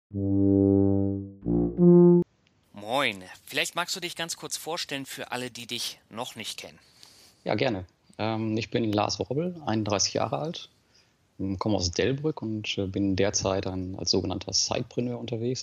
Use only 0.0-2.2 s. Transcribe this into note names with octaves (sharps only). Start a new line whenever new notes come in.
G2
A#1
F3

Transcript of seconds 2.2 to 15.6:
Moin. Vielleicht magst du dich ganz kurz vorstellen für alle, die dich noch nicht kennen. Ja, gerne. Ähm, ich bin Lars Robbel, 31 Jahre alt, ähm, komme aus Delbrück und äh, bin derzeit als sogenannter Sidepreneur unterwegs.